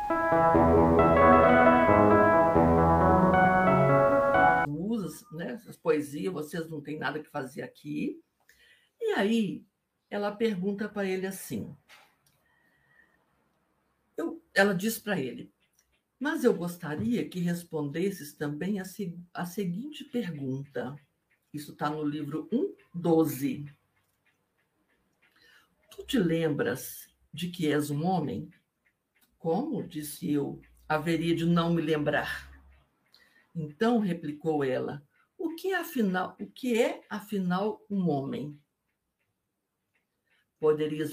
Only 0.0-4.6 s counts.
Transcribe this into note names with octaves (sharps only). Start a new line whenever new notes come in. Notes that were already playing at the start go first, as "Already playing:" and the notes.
Already playing: G#5
E4
E3
E2
E2
E2 E5
C#5
B3
E5
B3 E5
F#5
E4 E5
G#2
E4
E3
E2
E3
F#3
F#3
F#5
F#3
C#3 E5
C#4
C#4
E3 F#5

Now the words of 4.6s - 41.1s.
musas, né, as poesias, vocês não têm nada que fazer aqui. E aí ela pergunta para ele assim. Ela diz para ele, mas eu gostaria que respondesses também a, a seguinte pergunta. Isso está no livro 1.12. Tu te lembras de que és um homem? Como, disse eu, haveria de não me lembrar? Então replicou ela: O que é afinal, o que é afinal um homem? Poderias